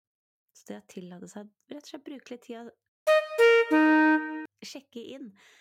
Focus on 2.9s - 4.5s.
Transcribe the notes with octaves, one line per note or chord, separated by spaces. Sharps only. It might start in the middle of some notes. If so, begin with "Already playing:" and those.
D#5
A#4
D#4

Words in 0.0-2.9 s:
Så det å tillate seg rett og slett bruke litt tid